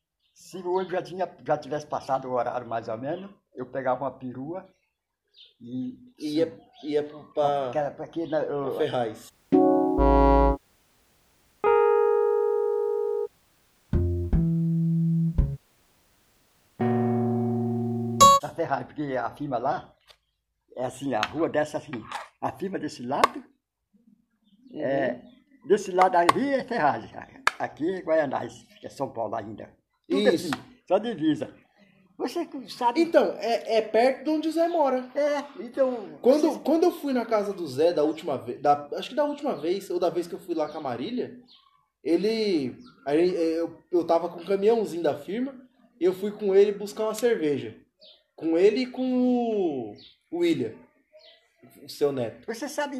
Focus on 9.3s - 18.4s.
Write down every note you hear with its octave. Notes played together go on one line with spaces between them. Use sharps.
C#4 D#4 F#4
A1 C#3
G#4 A#4
F2
E3
C#3
A#2 F#4
C#5